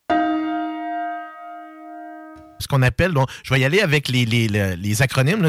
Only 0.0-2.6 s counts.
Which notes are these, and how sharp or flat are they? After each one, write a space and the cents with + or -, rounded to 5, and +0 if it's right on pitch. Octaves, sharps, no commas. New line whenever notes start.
D#4 +15 F5 +0